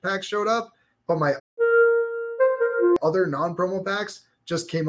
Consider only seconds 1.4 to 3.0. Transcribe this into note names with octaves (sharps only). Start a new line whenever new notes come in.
A#4
C5
A#4
F4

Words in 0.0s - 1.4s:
packs showed up, but my